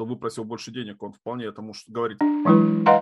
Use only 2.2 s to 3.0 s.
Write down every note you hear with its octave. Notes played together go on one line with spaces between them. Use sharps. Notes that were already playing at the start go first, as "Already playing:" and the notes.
D4
E3 F#3 G#3 E4 B4
B4 D#5 F5 F#5 A#5 C6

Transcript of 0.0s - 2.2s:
выпросил больше денег, он вполне это может говорить